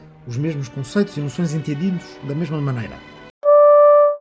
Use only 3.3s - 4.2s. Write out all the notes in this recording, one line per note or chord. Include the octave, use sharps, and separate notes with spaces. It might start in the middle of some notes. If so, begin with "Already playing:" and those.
D5